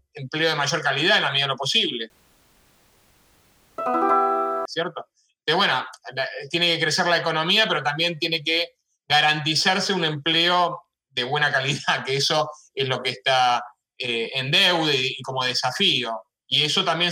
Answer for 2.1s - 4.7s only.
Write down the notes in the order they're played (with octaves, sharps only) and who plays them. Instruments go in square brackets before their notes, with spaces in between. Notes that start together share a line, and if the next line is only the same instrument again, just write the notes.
[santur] E5
B3
E4
G4
E4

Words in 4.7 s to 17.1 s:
¿cierto? bueno, tiene que crecer la economía, pero también tiene que garantizarse un empleo de buena calidad, que eso es lo que está eh, en deuda y, como desafío. Y eso también